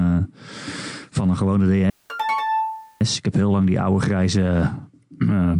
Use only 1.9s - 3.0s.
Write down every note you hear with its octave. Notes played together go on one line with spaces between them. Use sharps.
F6
A5
C#6
A5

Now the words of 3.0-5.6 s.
DS. Ik heb heel lang die oude grijze uh,